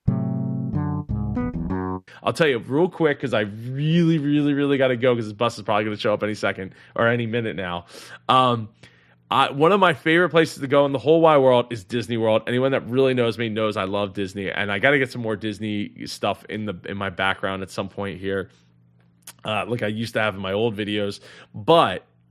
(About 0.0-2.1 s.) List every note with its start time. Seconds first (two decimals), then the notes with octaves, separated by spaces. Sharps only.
0.07 A2 C3 F#3 A3
0.73 F#2 D3
1.09 C2 G#2
1.36 E1 A1 B3
1.53 E1 B1 E2
1.70 F#2